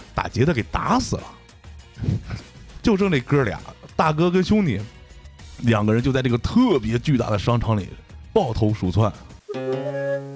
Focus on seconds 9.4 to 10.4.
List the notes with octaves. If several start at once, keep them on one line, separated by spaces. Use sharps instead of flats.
G#4
C3 G4
G4
C#3
D5
C#5